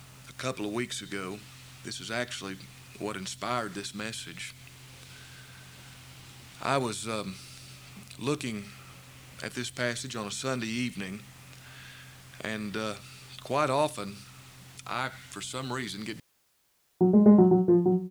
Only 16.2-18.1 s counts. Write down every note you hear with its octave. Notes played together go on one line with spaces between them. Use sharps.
F#3
G#3
G#3
F#3
F#3
F3
F#3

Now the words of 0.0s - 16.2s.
a couple of weeks ago, this is actually what inspired this message. I was um, looking at this passage on a Sunday evening, and uh, quite often I, for some reason, get